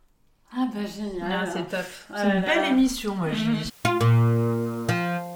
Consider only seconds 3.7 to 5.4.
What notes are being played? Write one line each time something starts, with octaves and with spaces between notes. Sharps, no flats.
F4
A#2
F3